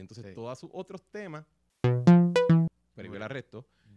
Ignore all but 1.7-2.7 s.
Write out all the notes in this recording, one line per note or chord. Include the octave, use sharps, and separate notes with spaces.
B2
F3
B4
E3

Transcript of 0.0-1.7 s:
Entonces, Sí. todos sus otros temas,